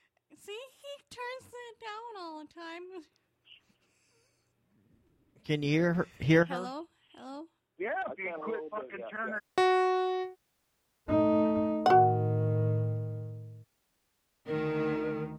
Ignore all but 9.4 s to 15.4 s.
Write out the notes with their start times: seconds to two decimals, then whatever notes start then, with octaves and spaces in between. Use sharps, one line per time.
9.58 F#4
11.09 A3 D#4
11.86 A2 D#3 F#4 F#5
14.47 D2 D#3 A#4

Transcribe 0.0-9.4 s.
See, he turns it down all the time. Can you hear her? Hear her? Hello? Hello? Yeah, I if you quit little bit, fucking yeah, turning yeah.